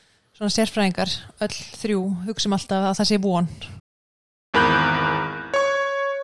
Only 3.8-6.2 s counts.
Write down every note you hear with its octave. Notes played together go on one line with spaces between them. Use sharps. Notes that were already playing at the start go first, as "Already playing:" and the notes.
G#1 E2 A#4 B5 F#6 G6
C#5 C#6